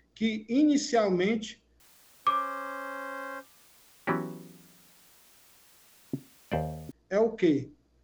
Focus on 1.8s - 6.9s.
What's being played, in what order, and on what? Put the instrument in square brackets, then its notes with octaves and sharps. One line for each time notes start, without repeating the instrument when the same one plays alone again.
[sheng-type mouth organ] C#4 C5 [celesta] D6
[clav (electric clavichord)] E3 F#3 B3 C#4 F#4 G4
D#2 C5 D5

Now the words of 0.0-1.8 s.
que inicialmente